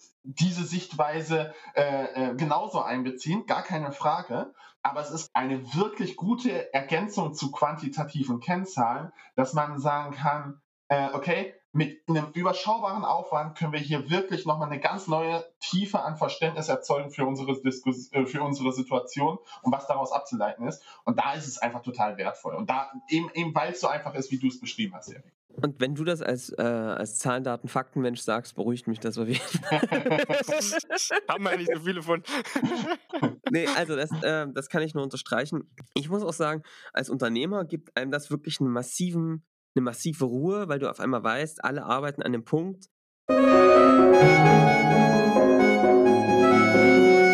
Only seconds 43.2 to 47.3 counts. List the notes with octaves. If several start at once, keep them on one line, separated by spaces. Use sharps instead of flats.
C4 D#5
C#5
D#5
F#4 C#5
D#5
C4 E5
F#4 C#5
G#5
D#3 F#5
A3 C#4 G#4 G#5
D#3 F#5
A3 C#4 G#4 G#5
G#3
C4 F#4 C5 D#5
G#3 F#5
C4 F#4 C5 D#5
A2 G#5
F#3 C4 G#5
E5
A2 F#5
F#3 C4
F#3